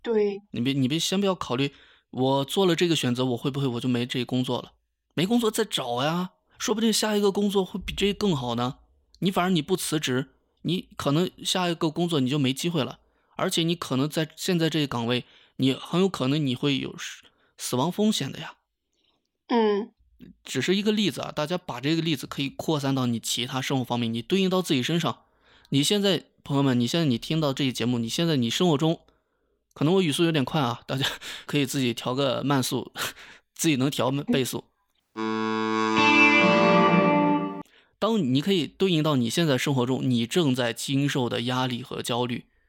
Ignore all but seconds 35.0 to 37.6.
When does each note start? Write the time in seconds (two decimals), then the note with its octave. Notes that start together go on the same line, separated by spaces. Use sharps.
35.17 A2
35.98 D4
36.37 F3 G3 A#3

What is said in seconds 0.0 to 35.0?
对，你别你别先不要考虑，我做了这个选择，我会不会我就没这工作了？没工作再找呀，说不定下一个工作会比这更好呢。你反正你不辞职，你可能下一个工作你就没机会了，而且你可能在现在这个岗位，你很有可能你会有死死亡风险的呀。嗯只是一个例子啊，大家把这个例子可以扩散到你其他生活方面，你对应到自己身上。你现在朋友们，你现在你听到这期节目，你现在你生活中，可能我语速有点快啊，大家可以自己调个慢速，自己能调倍速。